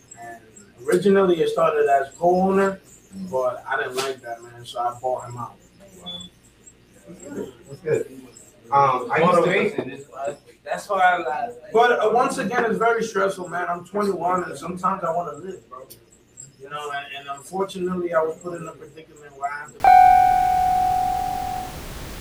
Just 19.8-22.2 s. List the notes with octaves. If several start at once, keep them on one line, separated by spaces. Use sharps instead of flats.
F#5 G5